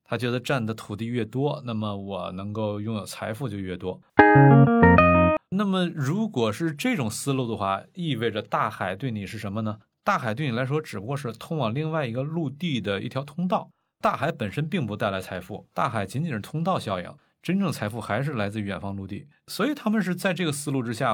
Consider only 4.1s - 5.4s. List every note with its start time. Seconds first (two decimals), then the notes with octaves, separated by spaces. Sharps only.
4.19 D#4 G#4
4.35 C#3
4.51 A#3
4.67 A#3
4.82 F2 A#4
4.98 F2 D#5
5.15 D#4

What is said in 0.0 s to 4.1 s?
他觉得占的土地越多，那么我能够拥有财富就越多。